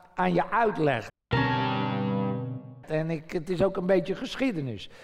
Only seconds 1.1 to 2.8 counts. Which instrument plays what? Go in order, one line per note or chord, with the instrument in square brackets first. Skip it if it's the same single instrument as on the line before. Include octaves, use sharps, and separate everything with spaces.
[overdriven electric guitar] G2 A5 [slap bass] B2 D3 C4 [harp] C#4 A#4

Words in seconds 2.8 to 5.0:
En ik, het is ook een beetje geschiedenis.